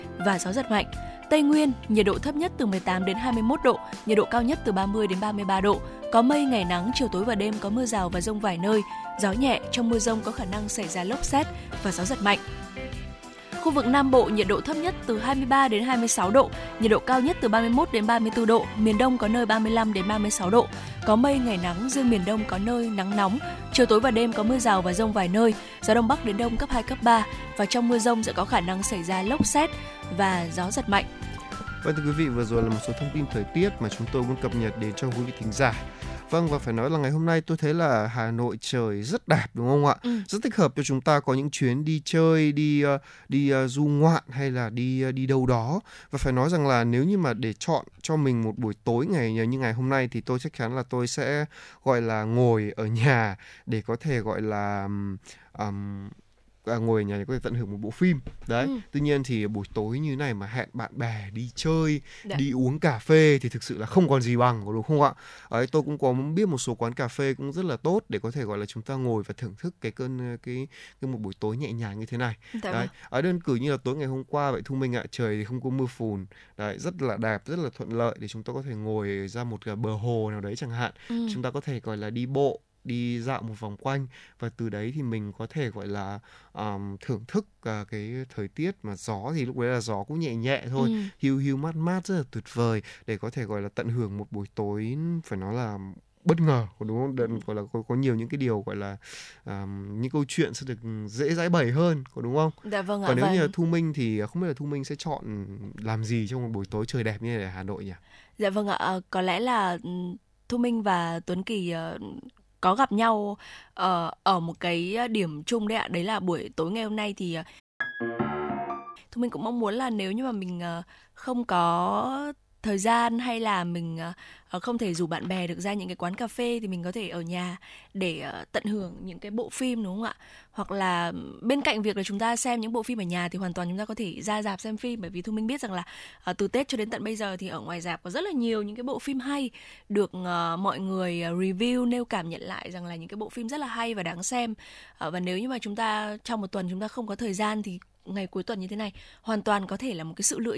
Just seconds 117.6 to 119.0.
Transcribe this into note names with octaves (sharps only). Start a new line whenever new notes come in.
G#6
A#2
D2
C#2
D6